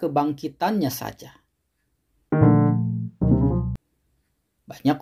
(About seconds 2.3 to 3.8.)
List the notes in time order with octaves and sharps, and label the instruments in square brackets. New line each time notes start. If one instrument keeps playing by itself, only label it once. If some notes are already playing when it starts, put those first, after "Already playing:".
[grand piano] D#3
[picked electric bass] A#2 F3 A3 [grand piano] D3
[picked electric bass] C#2 B2 F#3 [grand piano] D#3
[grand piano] C3
C#3
F3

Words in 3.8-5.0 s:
Banyak